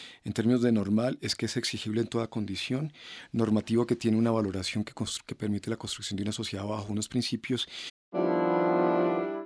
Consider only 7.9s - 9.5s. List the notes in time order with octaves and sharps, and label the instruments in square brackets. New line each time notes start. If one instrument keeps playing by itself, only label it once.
[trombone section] D#3 F3 B3 [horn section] G3 D4 E4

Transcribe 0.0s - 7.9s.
En términos de normal es que es exigible en toda condición, normativo que tiene una valoración que, que permite la construcción de una sociedad bajo unos principios